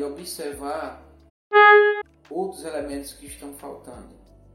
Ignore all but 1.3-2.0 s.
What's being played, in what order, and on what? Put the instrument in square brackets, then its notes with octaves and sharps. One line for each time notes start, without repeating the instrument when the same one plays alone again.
[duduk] G#4